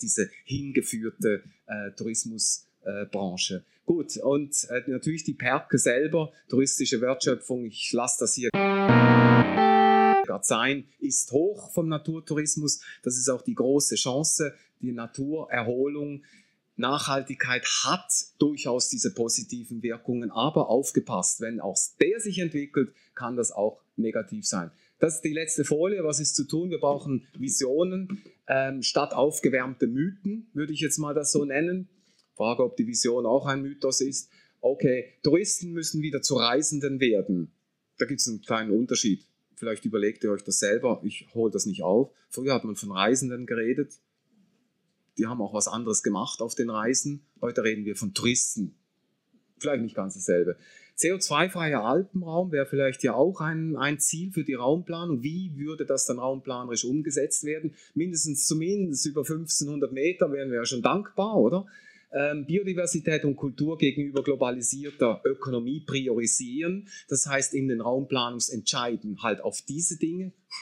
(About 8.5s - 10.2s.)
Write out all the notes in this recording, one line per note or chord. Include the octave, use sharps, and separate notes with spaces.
G3
F#2 B2 A#3 D#4
A3 G4